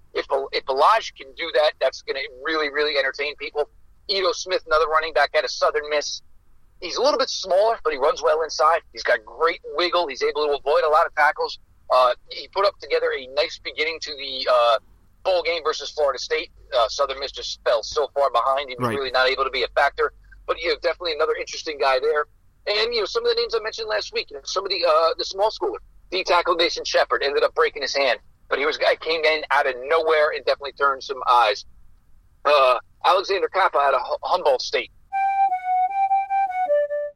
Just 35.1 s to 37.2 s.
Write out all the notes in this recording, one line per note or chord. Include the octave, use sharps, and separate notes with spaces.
G5
F#5
G5
G5
G5
F#5
D5
D5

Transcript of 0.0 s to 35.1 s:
If if Ballage can do that, that's going to really, really entertain people. Ito Smith, another running back, had a Southern Miss. He's a little bit smaller, but he runs well inside. He's got great wiggle. He's able to avoid a lot of tackles. Uh, he put up together a nice beginning to the uh, bowl game versus Florida State. Uh, Southern Miss just fell so far behind; he was Right. really not able to be a factor. But you know, definitely another interesting guy there. And you know, some of the names I mentioned last week. You know, some of the uh, the small schooler, D tackle Mason Shepard, ended up breaking his hand, but he was a guy came in out of nowhere and definitely turned some eyes. Uh, Alexander Cappa out of Humboldt State.